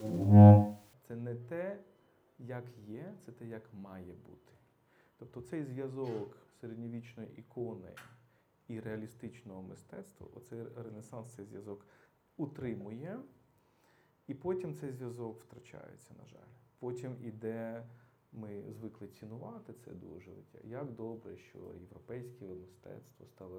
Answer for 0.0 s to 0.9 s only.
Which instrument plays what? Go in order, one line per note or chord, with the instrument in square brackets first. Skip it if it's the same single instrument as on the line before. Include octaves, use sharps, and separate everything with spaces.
[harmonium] A2
F2
G2
G#2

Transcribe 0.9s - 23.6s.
це не те, як є, це те, як має бути. Тобто цей зв'язок середньовічної ікони і реалістичного мистецтва, оцей Ренесанс цей зв'язок утримує, і потім цей зв'язок втрачається, на жаль. Потім іде, ми звикли цінувати це дуже. Як добре, що європейське мистецтво стало